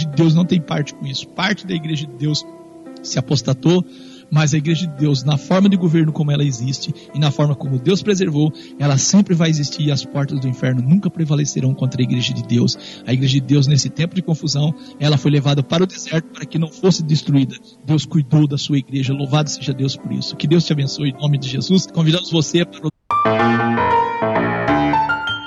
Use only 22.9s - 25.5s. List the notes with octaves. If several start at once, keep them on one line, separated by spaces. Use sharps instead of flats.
D6
A2
A#2
A#2
F1
A#4
A2
A#1
D2
A5
F6
G7